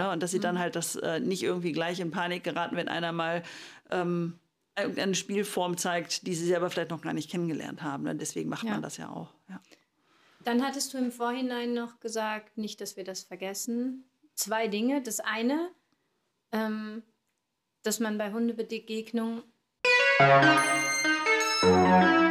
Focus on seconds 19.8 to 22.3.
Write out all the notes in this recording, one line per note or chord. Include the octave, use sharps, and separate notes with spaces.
B4
C#5
C#3
D#4
C7
D#4
A4
E6
F#2
F#3
E4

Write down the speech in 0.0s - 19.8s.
Ne? Und dass sie dann mhm. halt das äh, nicht irgendwie gleich in Panik geraten, wenn einer mal ähm, irgendeine Spielform zeigt, die sie selber vielleicht noch gar nicht kennengelernt haben. Ne? Deswegen macht ja. man das ja auch. Ja. Dann hattest du im Vorhinein noch gesagt, nicht, dass wir das vergessen. Zwei Dinge. Das eine, ähm, dass man bei Hundebegegnungen